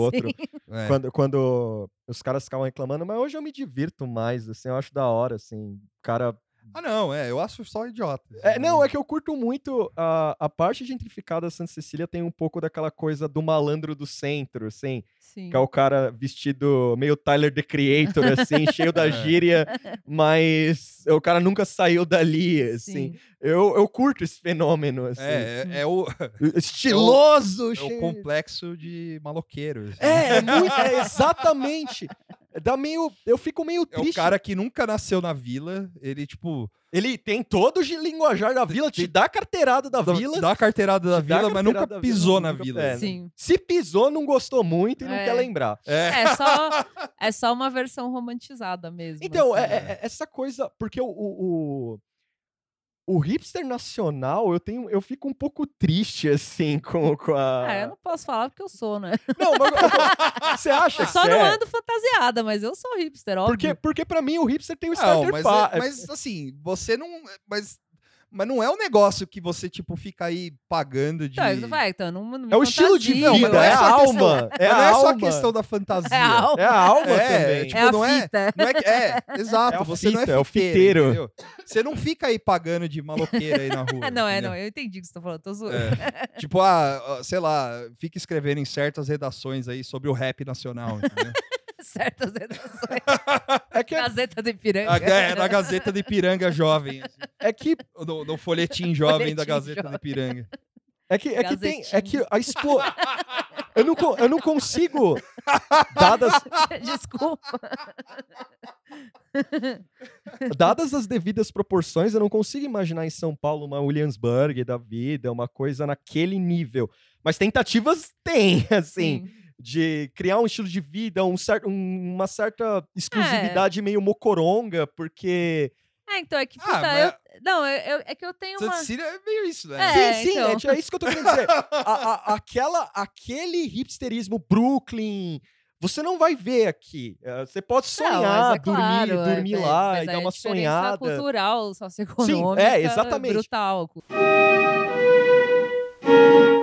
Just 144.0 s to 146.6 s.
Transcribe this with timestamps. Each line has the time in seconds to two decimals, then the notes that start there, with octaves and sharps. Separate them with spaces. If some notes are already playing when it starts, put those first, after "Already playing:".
144.13 G4 D#5
144.90 B4
146.04 C#4 A#4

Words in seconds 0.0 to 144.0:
outro. É. Quando, quando os caras ficavam reclamando, mas hoje eu me divirto mais, assim, eu acho da hora, assim, o cara... Ah, não, é, eu acho só idiota. É, assim, não, é que eu curto muito, a, a parte gentrificada da Santa Cecília tem um pouco daquela coisa do malandro do centro, assim, sim. que é o cara vestido meio Tyler, the Creator, assim, cheio da É. gíria, mas o cara nunca saiu dali, assim. Sim. Eu, eu curto esse fenômeno, assim. É, é, é o, Estiloso, é o cheio- complexo de maloqueiro. assim. É, é muito, é exatamente. Dá meio. Eu fico meio É triste. o cara que nunca nasceu na vila, ele, tipo, Ele tem todo o linguajar da vila, te dá a carteirada da vila. dá a carteirada da vila, mas nunca pisou vila, na nunca- vila. é, Sim. Se pisou, não gostou muito e não É. quer lembrar. É. É só, é só uma versão romantizada mesmo. Então, assim. é- é- é essa coisa. Porque o, o, o, hipster nacional, eu tenho. Eu fico um pouco triste, assim, com, com a. Ah, eu não posso falar porque eu sou, né? Não, mas você acha que Só cê não é? ando fantasiada, mas eu sou hipster, óbvio. Porque, porque pra mim o hipster tem o Não, starter mas, pa- é- mas assim, você não. Mas, mas não é um negócio que você, tipo, fica aí pagando de. Isso vai, então, não, não É o estilo de Não, mas vida, não é é a alma. É a não é só a questão da fantasia. É a alma. É a alma É, também. tipo, É a não é- fita. Não é, que- é, exato. É você não é fita, é o fiteiro, fiteiro. entendeu? Você não fica aí pagando de maloqueira aí na rua. Ah, não, é, entendeu? não, eu entendi o que você tá falando, tô zoando. É. Tipo, ah, sei lá, fica escrevendo em certas redações aí sobre o rap nacional, entendeu? Certas redações. É que, Gazeta do Ipiranga. A- é, na Gazeta de Ipiranga Jovem. assim. é que, No, no folhetim jovem da Folhetim Gazeta jovem. de Ipiranga. é que, é que tem. É que a expo... eu, não, eu não consigo. Dadas, Desculpa. dadas as devidas proporções, eu não consigo imaginar em São Paulo uma Williamsburg da vida, uma coisa naquele nível. Mas tentativas tem, assim. Sim. De criar um estilo de vida, um cer um- uma certa exclusividade meio mocoronga, porque. É, então, é que, Ah, puta, mas- eu... Não, eu, eu- é que eu tenho uma... Santa Cecília é meio isso, né? É, sim, sim, então. é, é isso que eu tô querendo dizer. A- a- aquela, aquele hipsterismo Brooklyn. Você não vai ver aqui. É, Você pode Não, sonhar, mas é claro, dormir, é, dormir é, lá e é dar uma sonhada. cultural, socioeconômica. é, exatamente. Brutal.